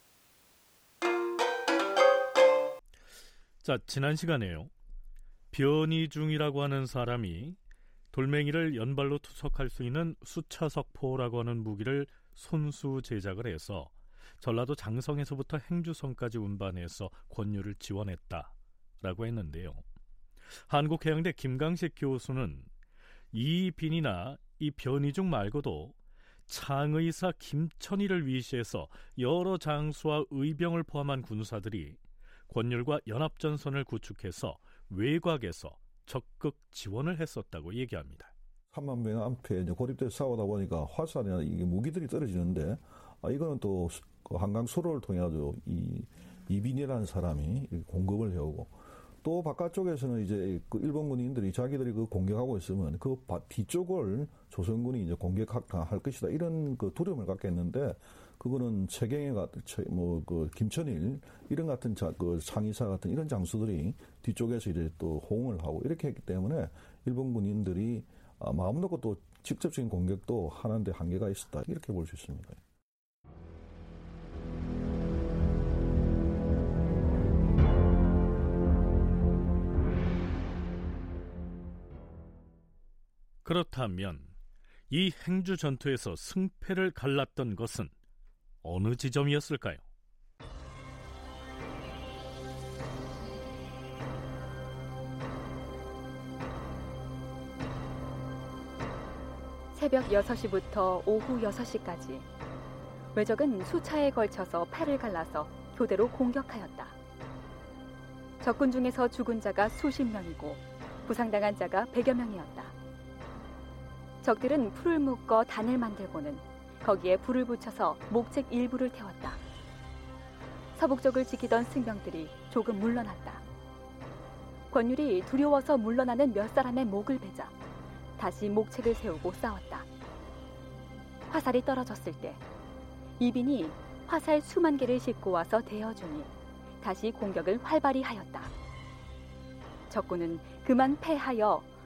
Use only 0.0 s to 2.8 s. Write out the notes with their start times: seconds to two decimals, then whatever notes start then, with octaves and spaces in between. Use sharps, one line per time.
1.02 A#3 F4
1.39 A#4 B4 F#5 G5
1.68 E3 C#4 E4 B4
1.79 G3
1.96 G#4 C5 C#5 G5
2.35 D3 C5 G#5 C6